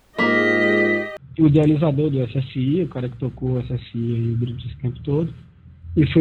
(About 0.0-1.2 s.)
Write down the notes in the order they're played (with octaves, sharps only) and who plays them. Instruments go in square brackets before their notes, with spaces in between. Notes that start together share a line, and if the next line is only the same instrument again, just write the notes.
[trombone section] G#2 G#3 F4 [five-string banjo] A#3 [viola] G4 D#5 [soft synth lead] B6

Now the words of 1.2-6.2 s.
o idealizador do SSI, o cara que tocou o SSI durante esse tempo todo. E foi